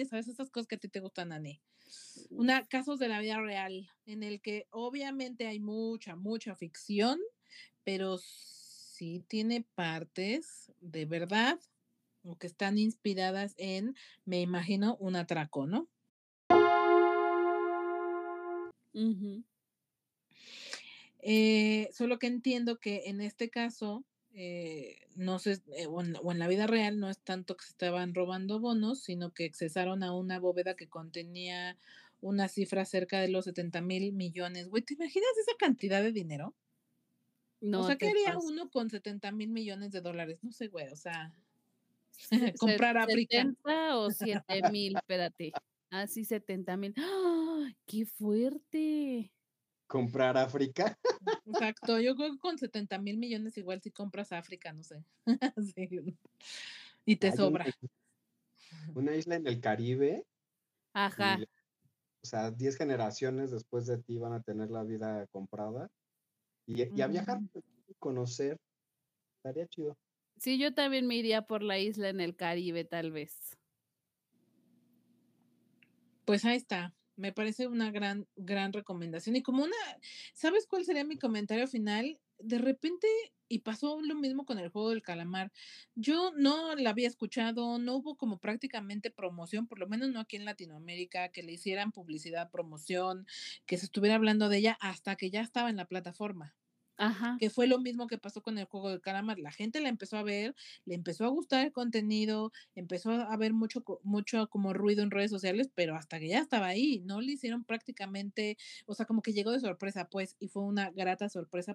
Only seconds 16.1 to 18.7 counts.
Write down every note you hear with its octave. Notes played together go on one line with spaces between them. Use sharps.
F4 G#4